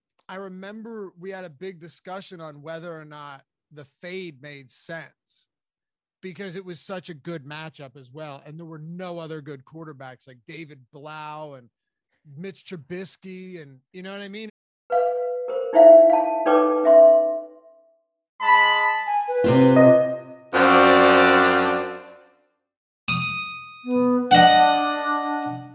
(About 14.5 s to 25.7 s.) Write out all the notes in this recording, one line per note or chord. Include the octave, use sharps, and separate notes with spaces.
B4 F5
A#4 C5
D#4 E4 C5 E5 F5
F5 A5
D#4 A4 B4 C#5 G5 D6
C#4 E5 C6
G#3 A5 B5
G#5
B4
C3 C4 F4
D#5
F#2 F3 C4 D4 D5
D#6
B3
D4 D#5 F#5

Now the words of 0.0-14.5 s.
I remember we had a big discussion on whether or not the fade made sense because it was such a good matchup as well, and there were no other good quarterbacks like David Blough and Mitch Trubisky, and you know what I mean.